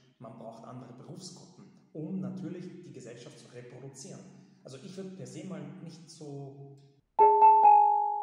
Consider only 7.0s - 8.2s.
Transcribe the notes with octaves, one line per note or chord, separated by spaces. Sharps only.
G#4 D5 A5
A5
G#5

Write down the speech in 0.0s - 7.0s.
Man braucht andere Berufsgruppen, um natürlich die Gesellschaft zu reproduzieren. Also ich würde per se mal nicht so,